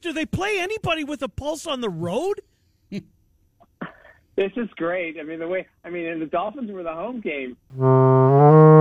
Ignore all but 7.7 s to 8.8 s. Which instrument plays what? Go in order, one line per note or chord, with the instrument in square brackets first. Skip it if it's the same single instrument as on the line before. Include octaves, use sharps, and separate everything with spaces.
[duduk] C3
C#3
D3
D#3